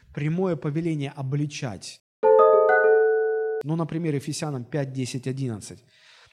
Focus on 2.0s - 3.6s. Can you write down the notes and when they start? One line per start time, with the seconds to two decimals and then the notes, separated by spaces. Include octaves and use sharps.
2.23 A4 C5 A5
2.39 D#5 D#6
2.53 G#4
2.69 F#5 F#6
2.84 A4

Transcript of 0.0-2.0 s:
прямое повеление обличать.